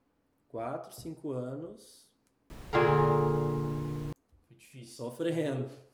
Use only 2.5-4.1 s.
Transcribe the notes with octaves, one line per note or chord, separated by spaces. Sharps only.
A#2 D3 G#4 A#4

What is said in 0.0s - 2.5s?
quatro, cinco anos